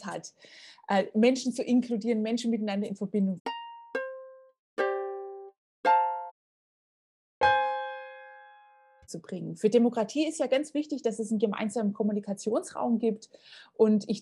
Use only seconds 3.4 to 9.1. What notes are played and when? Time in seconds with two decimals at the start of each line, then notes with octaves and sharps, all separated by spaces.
3.46 A#5
3.95 C5
4.78 G4 C5 D5
5.85 C5 F5 A5 A#5
7.41 C5 G#5 G6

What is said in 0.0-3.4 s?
hat. Äh, Menschen zu inkludieren, Menschen miteinander in Verbindung